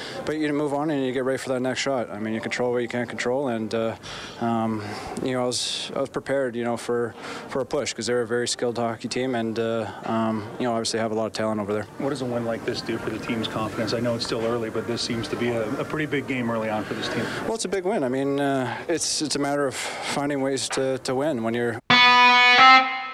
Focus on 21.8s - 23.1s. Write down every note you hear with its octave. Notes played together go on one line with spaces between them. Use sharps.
B3
C4